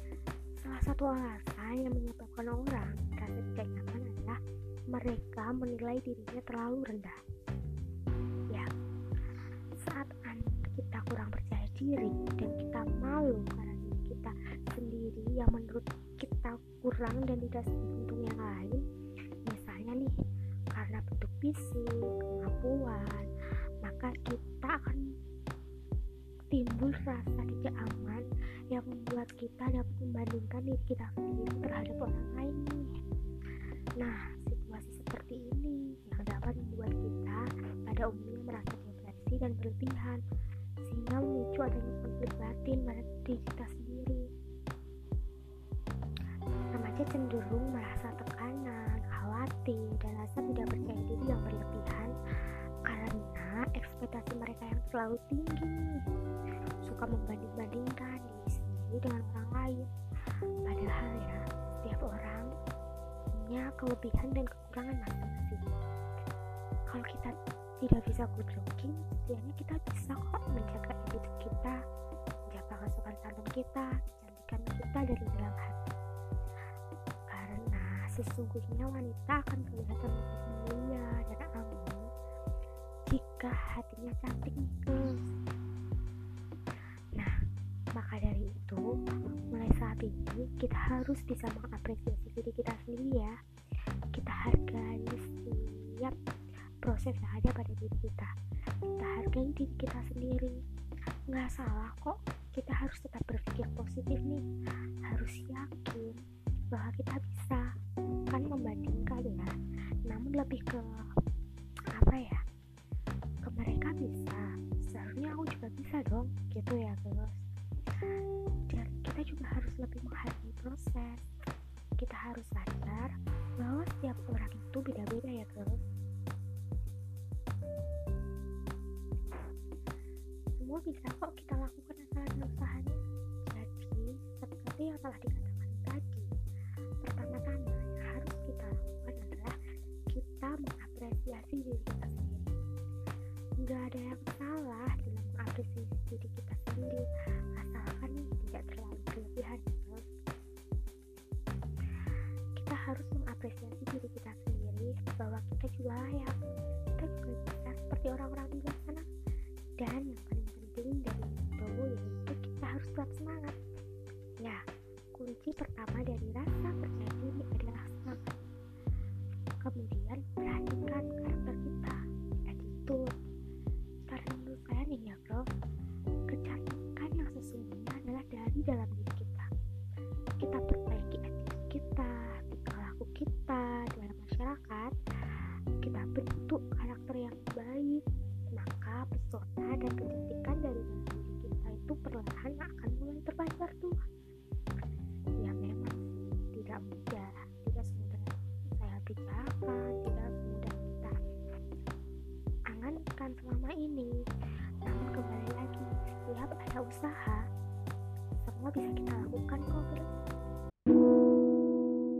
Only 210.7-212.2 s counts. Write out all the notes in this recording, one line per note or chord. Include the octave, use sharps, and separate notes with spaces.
B3 D#4 E4 B4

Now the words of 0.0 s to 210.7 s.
Salah satu alasan yang menyebabkan orang merasa tidak nyaman adalah mereka menilai dirinya terlalu rendah. Ya, saat kita kurang percaya diri dan kita malu karena diri kita sendiri yang menurut kita kurang dan tidak seberuntung yang lain, misalnya nih karena bentuk fisik, kemampuan, maka kita akan timbul rasa tidak aman yang membuat kita dapat membandingkan diri kita sendiri terhadap orang lain Nah, situasi seperti ini yang dapat membuat kita pada umumnya merasa depresi dan berlebihan sehingga memicu adanya konflik batin pada diri kita sendiri. Remaja cenderung merasa tekanan, khawatir, dan rasa tidak percaya diri yang berlebihan. Karena ekspektasi mereka yang terlalu tinggi. Suka membanding-bandingkan diri sendiri dengan orang lain. Padahal ya setiap orang punya kelebihan dan kekurangan masing-masing. Kalau kita tidak bisa good looking setidaknya kita bisa kok menjaga attitude kita. Menjaga kesopan santun kita kecantikan kita dari dalam hati sesungguhnya wanita akan kelihatan lebih mulia dan aman jika hatinya cantik guys nah maka dari itu mulai saat ini kita harus bisa mengapresiasi diri kita sendiri ya. Kita hargai setiap proses yang ada pada diri kita. Kita hargai diri kita sendiri. Nggak salah kok kita harus tetap berpikir positif nih. Harus yakin bahwa kita bisa lebih ke apa ya ke mereka bisa. Seharusnya aku juga bisa dong gitu ya guys dan kita juga harus lebih menghargai proses. Kita harus sadar bahwa setiap orang itu beda-beda ya guys semua bisa kok kita lakukan asal ada usahanya jadi seperti yang telah dikatakan mengapresiasi diri kita sendiri. Nggak ada yang salah dalam mengapresiasi diri kita sendiri asalkan tidak terlalu berlebihan. Kita harus mengapresiasi diri kita sendiri bahwa kita juga layak. Kita juga bisa seperti orang-orang di luar sana. Dan yang paling penting dari itu yaitu kita harus tetap semangat. Ya kunci pertama dari rasa percaya diri adalah ya bro kecantikan yang sesungguhnya adalah dari dalam diri semua bisa kita lakukan kok